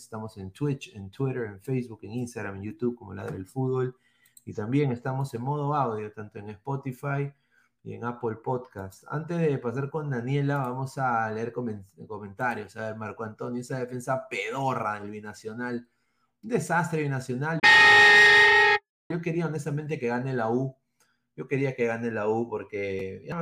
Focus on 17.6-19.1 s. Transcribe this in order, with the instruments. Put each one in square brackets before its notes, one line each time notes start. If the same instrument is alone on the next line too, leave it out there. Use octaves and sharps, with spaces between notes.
[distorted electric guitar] G#4 A4 [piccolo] A#6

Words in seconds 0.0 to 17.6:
Estamos en Twitch, en Twitter, en Facebook, en Instagram, en YouTube, como la del fútbol. Y también estamos en modo audio, tanto en Spotify y en Apple Podcast. Antes de pasar con Daniela, vamos a leer comentarios. A ver, Marco Antonio, esa defensa pedorra del binacional. Un desastre binacional.